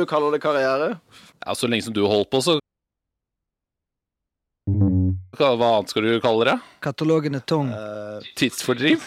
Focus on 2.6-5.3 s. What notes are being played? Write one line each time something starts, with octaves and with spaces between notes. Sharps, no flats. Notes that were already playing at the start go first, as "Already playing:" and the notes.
G2
G#2
G2
F#2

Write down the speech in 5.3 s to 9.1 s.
hva annet skal du kalle det? Katalogen er tung. Uh, Tidsfordriv?